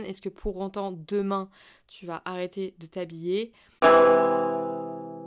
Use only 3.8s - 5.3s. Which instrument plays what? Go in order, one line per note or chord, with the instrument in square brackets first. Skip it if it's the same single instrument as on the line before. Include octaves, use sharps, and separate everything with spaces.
[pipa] C3 E3 G#3